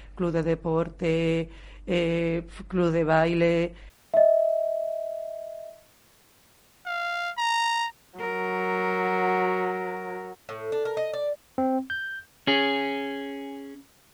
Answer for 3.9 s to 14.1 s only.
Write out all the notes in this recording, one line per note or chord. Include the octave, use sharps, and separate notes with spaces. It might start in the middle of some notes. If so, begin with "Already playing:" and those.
D#5 E5
F5
A#5
F#3 A#4
A2
D4
A#4
D#5
D5
C4
G6
C#4 G#4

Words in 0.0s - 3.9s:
club de deporte, eh, club de baile